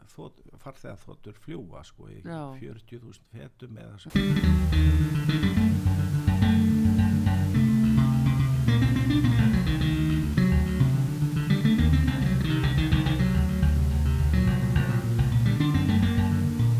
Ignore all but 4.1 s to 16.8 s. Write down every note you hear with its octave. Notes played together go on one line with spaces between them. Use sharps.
D3 G3
D3
G3
D#2 F#3
D#2
D#2 D#3
D3
D3
D3
D3 D#3
F#2 G3
F#2 A3
D3
F#2
D3
D3
F#2
F#2 A3
D3
D3
F#2
F#2
D3
F#2
D3
C3 A3
C3
D2
C3
D2
C3
C3
D2
A#2 A#3
C2 C4
A#2 C4
C2 D4
A#2 C4
A#3
C2 A3
C2 F#3
C2 D#3
D2 D#3
D2
D2
D2
C3 F#3
D2
D2
C3
D3
D3
D3
D3
D3 G3
D3 A3
D#2 A#3
D3 C4
C2 C4
C2 F#3 G3
C3
F#3
D#3
C3
C2 D3
C2 D#3
C2 D#3
C2 D#3
C3 F#3
D2
D2
D2
C3
D2
C3
D2
A#2 F#3
C2
A#2
C2
A#2
A#2
C2
A#2
D3 G3
D3 D4
F#2 C4
F#2 A3
F#2 A#3
F#2
D3
D3
A#2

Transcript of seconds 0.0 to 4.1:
þótt, farþegar þóttur fljúa sko í Já. 40.000 fetum eða Já.